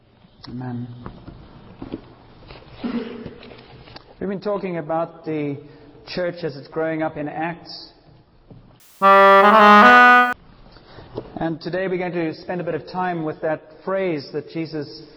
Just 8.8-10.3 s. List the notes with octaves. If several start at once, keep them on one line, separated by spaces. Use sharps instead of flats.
G3
G#3
A3
G#3
B3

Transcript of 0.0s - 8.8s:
Amen. We've been talking about the church as it's growing up in Acts.